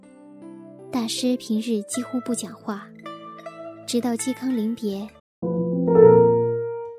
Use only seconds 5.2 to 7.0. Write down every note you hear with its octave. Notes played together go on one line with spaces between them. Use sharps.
F3 B4
F3
C4
F3 A#4
A4
A#2 A#4